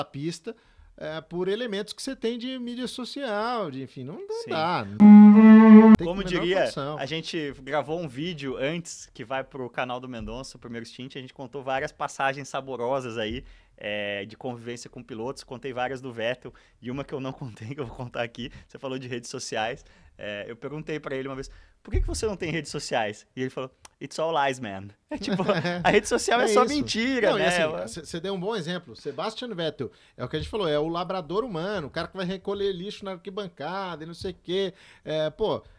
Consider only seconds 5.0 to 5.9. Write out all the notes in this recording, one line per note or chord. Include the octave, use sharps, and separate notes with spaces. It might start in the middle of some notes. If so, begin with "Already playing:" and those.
Already playing: G#3
A3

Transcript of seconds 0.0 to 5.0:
pista, é, por elementos que você tem de mídia social, de, enfim, não, não dá, não